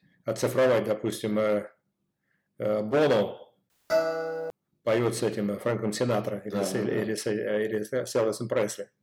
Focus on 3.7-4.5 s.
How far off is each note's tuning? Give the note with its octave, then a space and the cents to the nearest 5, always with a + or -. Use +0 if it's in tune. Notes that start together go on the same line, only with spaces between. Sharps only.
E3 -30 D4 +0 E5 +0